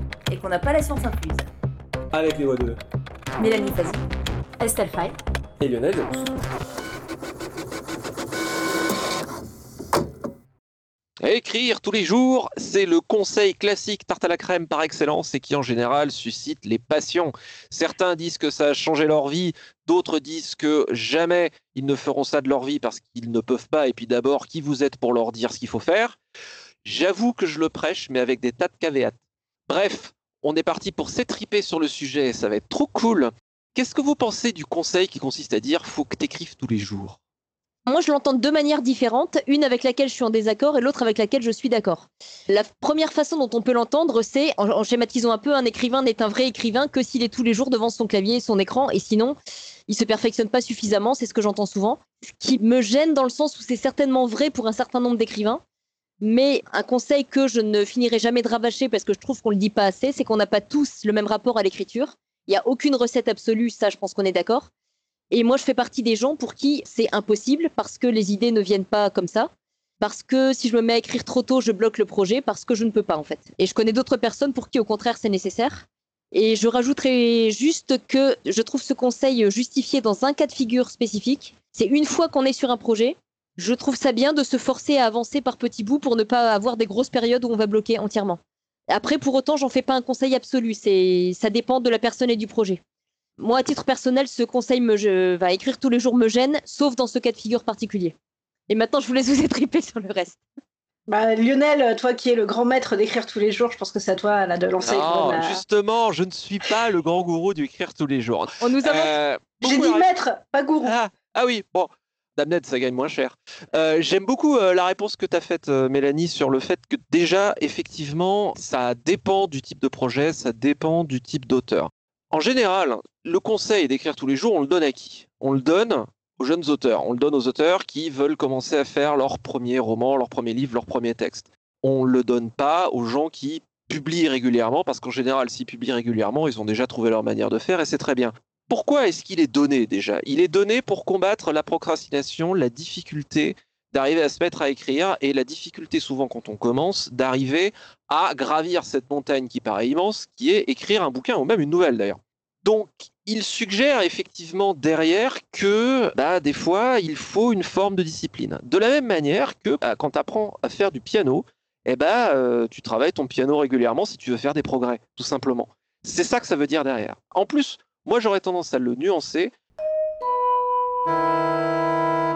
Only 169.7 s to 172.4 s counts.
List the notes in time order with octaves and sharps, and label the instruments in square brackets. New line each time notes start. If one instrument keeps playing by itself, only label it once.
[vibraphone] D#5
B4 B5
[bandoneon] D#3 E4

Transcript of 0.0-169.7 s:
et qu'on n'a pas la science incluse. Avec les voix de Mélanie Fazi, Estelle Fay et Lionel Delous. Écrire tous les jours, c'est le conseil classique tarte à la crème par excellence et qui en général suscite les passions. Certains disent que ça a changé leur vie, d'autres disent que jamais ils ne feront ça de leur vie parce qu'ils ne peuvent pas. Et puis d'abord, qui vous êtes pour leur dire ce qu'il faut faire? J'avoue que je le prêche, mais avec des tas de caveats. Bref, on est parti pour s'étriper sur le sujet, ça va être trop cool. Qu'est-ce que vous pensez du conseil qui consiste à dire faut que t'écrives tous les jours moi, je l'entends de deux manières différentes, une avec laquelle je suis en désaccord et l'autre avec laquelle je suis d'accord. La première façon dont on peut l'entendre, c'est, en, schématisant un peu, un écrivain n'est un vrai écrivain que s'il est tous les jours devant son clavier et son écran, et sinon, il se perfectionne pas suffisamment, c'est ce que j'entends souvent. Ce qui me gêne dans le sens où c'est certainement vrai pour un certain nombre d'écrivains, mais un conseil que je ne finirai jamais de rabâcher parce que je trouve qu'on le dit pas assez, c'est qu'on n'a pas tous le même rapport à l'écriture. Il n'y a aucune recette absolue, ça je pense qu'on est d'accord. Et moi, je fais partie des gens pour qui c'est impossible parce que les idées ne viennent pas comme ça. Parce que si je me mets à écrire trop tôt, je bloque le projet parce que je ne peux pas en fait. Et je connais d'autres personnes pour qui au contraire c'est nécessaire. Et je rajouterai juste que je trouve ce conseil justifié dans un cas de figure spécifique. C'est une fois qu'on est sur un projet, je trouve ça bien de se forcer à avancer par petits bouts pour ne pas avoir des grosses périodes où on va bloquer entièrement. Après, pour autant, j'en fais pas un conseil absolu. C'est, ça dépend de la personne et du projet. Moi, à titre personnel, ce conseil me je, va écrire tous les jours me gêne, sauf dans ce cas de figure particulier. Et maintenant, je vous laisse vous étriper sur le reste. Bah, Lionel, toi qui es le grand maître d'écrire tous les jours, je pense que c'est à toi là, de lancer. Non, justement, je ne suis pas le grand gourou d'écrire tous les jours. On nous a euh, J'ai dit maître, pas gourou. Ah, ah oui, bon. Damned, ça gagne moins cher. Euh, j'aime beaucoup euh, la réponse que tu as faite, Mélanie, sur le fait que déjà, effectivement, ça dépend du type de projet, ça dépend du type d'auteur. En général, le conseil d'écrire tous les jours, on le donne à qui? On le donne aux jeunes auteurs. On le donne aux auteurs qui veulent commencer à faire leur premier roman, leur premier livre, leur premier texte. On ne le donne pas aux gens qui publient régulièrement, parce qu'en général, s'ils publient régulièrement, ils ont déjà trouvé leur manière de faire et c'est très bien. Pourquoi est-ce qu'il est donné déjà? Il est donné pour combattre la procrastination, la difficulté d'arriver à se mettre à écrire et la difficulté souvent quand on commence d'arriver à gravir cette montagne qui paraît immense, qui est écrire un bouquin ou même une nouvelle d'ailleurs. Donc, il suggère effectivement derrière que bah, des fois, il faut une forme de discipline. De la même manière que bah, quand tu apprends à faire du piano, eh ben, euh, tu travailles ton piano régulièrement si tu veux faire des progrès, tout simplement. C'est ça que ça veut dire derrière. En plus, moi j'aurais tendance à le nuancer,